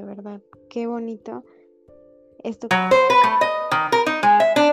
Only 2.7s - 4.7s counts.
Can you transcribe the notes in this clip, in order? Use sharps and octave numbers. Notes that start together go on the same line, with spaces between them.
F#3
C5
B4
A3
D#5
D#3
A#4
D#4
G#3
E5
D4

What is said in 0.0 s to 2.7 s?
verdad. Qué bonito esto